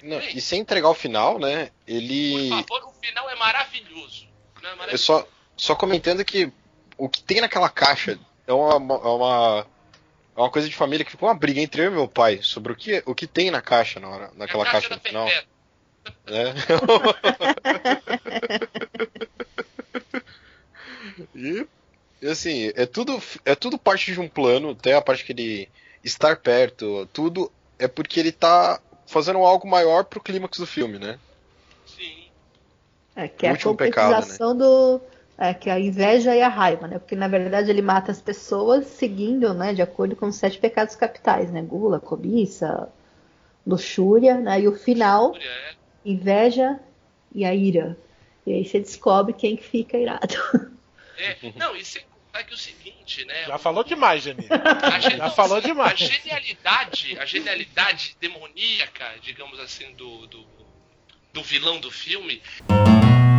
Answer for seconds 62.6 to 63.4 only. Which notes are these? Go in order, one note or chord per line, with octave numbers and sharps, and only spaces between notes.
G#2
A2
B2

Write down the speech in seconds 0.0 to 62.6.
Não, e sem entregar o final, né? Ele. Por favor, o final é maravilhoso. Não é Eu maravilhoso? só, só comentando que o que tem naquela caixa é uma, é uma, uma coisa de família que ficou uma briga entre eu e meu pai sobre o que, o que tem na caixa na hora, naquela É a caixa, da no final. Né? e, e, assim, é tudo, é tudo parte de um plano, até a parte que ele estar perto, tudo é porque ele tá fazendo algo maior pro clímax do filme, né? Sim. É, que é a Último pecado, concretização do. É, que é a inveja e a raiva, né? Porque na verdade ele mata as pessoas seguindo, né? De acordo com os sete pecados capitais, né? Gula, cobiça, luxúria, né? E o final, é. inveja e a ira. E aí você descobre quem que fica irado. É, não, e sem contar que é o seguinte, né? Já falou demais, Janine. A gen- Já falou A demais. genialidade, a genialidade demoníaca, digamos assim, do, do, do vilão do filme